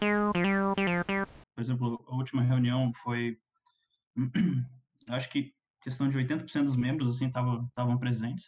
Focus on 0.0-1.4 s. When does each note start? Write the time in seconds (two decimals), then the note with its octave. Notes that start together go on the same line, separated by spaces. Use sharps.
0.02 G#3
0.35 F3
0.44 G3
0.77 G3
0.87 F3
1.09 G3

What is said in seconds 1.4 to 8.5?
Por exemplo, a última reunião foi acho que questão de 80% dos membros assim estavam presentes.